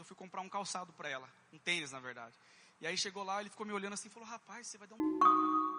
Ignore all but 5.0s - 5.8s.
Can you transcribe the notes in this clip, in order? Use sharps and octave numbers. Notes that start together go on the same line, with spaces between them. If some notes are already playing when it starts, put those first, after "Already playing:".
Already playing: D#4 F#4
C#6
D#6